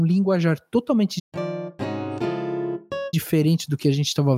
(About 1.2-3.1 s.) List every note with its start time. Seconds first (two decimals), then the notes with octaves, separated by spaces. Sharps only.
1.34 D#3 F3 D5
1.79 G#2 C3 G#3 C#4 D#4 F#4
2.20 C#3 F3 G#3 E4 F4 A4
2.92 C#5